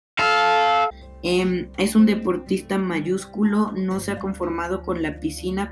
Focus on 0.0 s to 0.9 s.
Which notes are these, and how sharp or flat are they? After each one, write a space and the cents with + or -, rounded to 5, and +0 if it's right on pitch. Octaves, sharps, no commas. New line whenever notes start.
A4 -20 F5 +0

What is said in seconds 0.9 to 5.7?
Em, es un deportista mayúsculo, no se ha conformado con la piscina